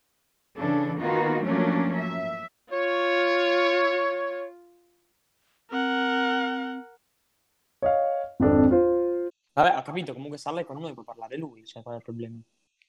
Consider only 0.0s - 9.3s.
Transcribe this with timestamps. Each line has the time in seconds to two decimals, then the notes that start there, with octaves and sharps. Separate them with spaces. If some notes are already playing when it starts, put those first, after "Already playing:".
0.58 C#3 E3 D4 A4
1.01 D#3 A#3 B3 D#4 F4 F#4
1.45 F3 F#3 A3 A#3 C#4 D4
1.98 E5
2.73 F4 C#5
5.72 C4 A#4 F#5
7.82 C#5 D#5 F5
8.40 G#1 F2 D4 A4
8.71 F4 C5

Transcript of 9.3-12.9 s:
vabbè, ho capito, comunque Salla è con noi, può parlare lui, cioè qual è il problema?